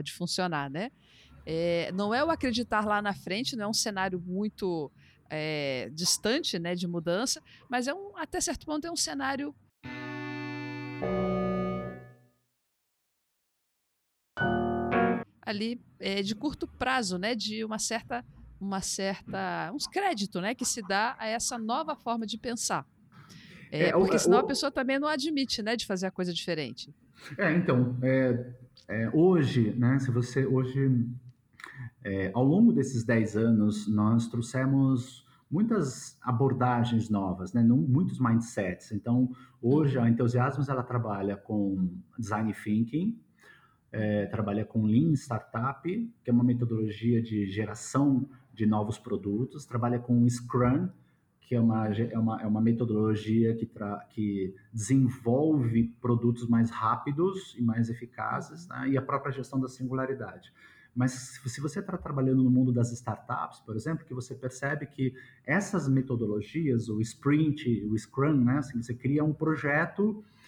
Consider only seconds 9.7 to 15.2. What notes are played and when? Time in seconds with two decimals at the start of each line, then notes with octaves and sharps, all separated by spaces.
9.85 B2 D4
11.02 C2 F#3 B3
14.37 D#1 F#6
14.92 B2 F#3 A#3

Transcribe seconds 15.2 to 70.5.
ali é, de curto prazo, né? De uma certa, uma certa, uns créditos, né? Que se dá a essa nova forma de pensar. É, é porque senão a pessoa também não admite, né, de fazer a coisa diferente. É, então, é, é, hoje, né, se você, hoje, é, ao longo desses 10 anos, nós trouxemos muitas abordagens novas, né, muitos mindsets. Então, hoje a Entusiasmos, ela trabalha com Design Thinking, é, trabalha com Lean Startup, que é uma metodologia de geração de novos produtos, trabalha com Scrum, que é uma, é uma, é uma metodologia que, tra, que desenvolve produtos mais rápidos e mais eficazes, né? e a própria gestão da singularidade. Mas se você está trabalhando no mundo das startups, por exemplo, que você percebe que essas metodologias, o sprint, o scrum, né? Assim, você cria um projeto